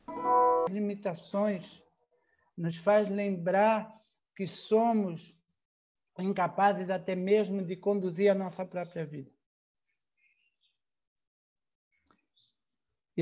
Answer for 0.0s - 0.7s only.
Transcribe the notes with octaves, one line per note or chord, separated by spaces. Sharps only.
E4
B4
F#4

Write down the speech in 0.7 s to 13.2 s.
limitações, nos faz lembrar que somos incapazes até mesmo de conduzir a nossa própria vida. E